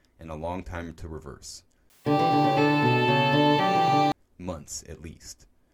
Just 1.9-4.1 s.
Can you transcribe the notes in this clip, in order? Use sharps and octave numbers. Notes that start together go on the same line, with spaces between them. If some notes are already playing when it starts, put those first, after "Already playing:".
D3 G4
E3
D3
C#3
D3 A4
B2
C#3
D3
F#3 G4
E3
C#3
D3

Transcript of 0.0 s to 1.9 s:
and a long time to reverse.